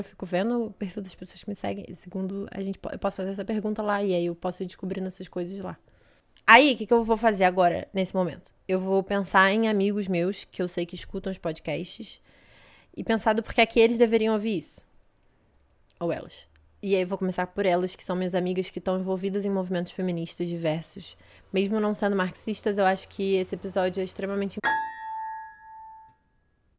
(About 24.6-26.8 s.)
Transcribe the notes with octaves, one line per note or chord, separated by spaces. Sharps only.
A5 G#6 A#6